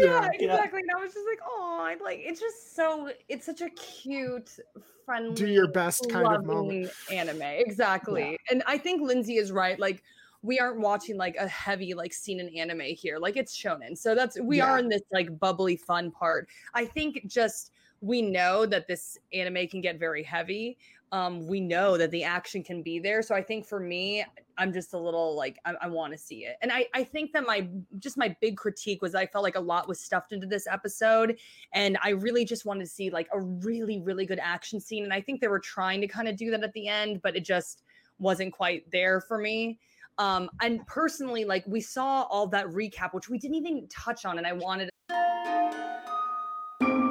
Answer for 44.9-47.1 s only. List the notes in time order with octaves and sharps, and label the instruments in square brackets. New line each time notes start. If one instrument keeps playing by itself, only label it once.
[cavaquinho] F4 A#5
D#4 F4 A4
F#5
D#6
[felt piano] C4 D6 D7 [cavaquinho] D#4 C#6